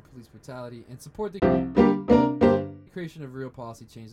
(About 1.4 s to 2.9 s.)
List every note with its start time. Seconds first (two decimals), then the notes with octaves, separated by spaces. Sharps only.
1.42 C2 C3 F3 C4 G4
1.75 D3 G3 A#3 G4
2.08 C3 A#3 D4 A#4
2.41 G2 D3 A#3 G4 C5